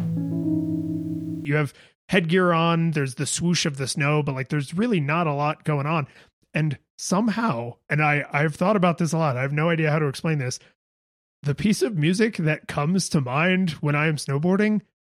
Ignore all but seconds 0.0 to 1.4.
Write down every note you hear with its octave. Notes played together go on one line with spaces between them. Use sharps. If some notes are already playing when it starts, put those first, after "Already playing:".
Already playing: A2 E3
C#4
E4
D#4